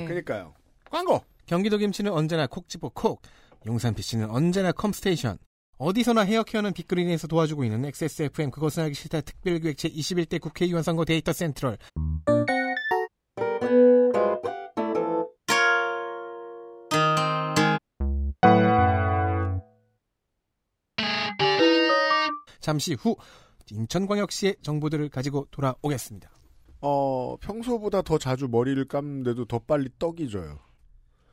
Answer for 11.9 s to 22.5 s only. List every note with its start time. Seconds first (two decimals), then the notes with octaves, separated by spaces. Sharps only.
11.96 D#2
12.27 A#2 D4 D5
12.48 C4 F#5 A#6 C#7
12.77 A6
12.91 F#4 A4 A#5
13.37 G3 A#4
13.61 B3 C5 D5 F#5 G#5
14.14 F#2 G3 G#3 F4 B4 C5
14.43 G4 B4 C5 F5 F#5
14.77 A3 E4 D5
14.95 E3 F3 A4
15.48 F4 A#4 C#5
16.91 D#3 D#4
17.17 C4
17.56 D#3 G#3
18.00 C#2
18.43 A2 F#3 B4 F#5
18.78 F#2
20.99 A3 G#4
21.40 D3 G4 D5 G#5
21.59 D#4 E4 B4
21.89 C#5 D#6
22.11 D6